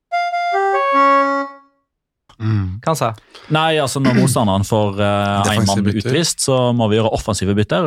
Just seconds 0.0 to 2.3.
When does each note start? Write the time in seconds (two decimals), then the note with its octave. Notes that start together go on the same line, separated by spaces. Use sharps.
0.13 F5
0.32 F5
0.53 G4
0.74 C#5
0.94 C#4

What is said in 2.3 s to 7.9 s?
Hva han sa Nei, altså Når motstanderen får uh, en mann utvist, så må vi gjøre offensive bytter,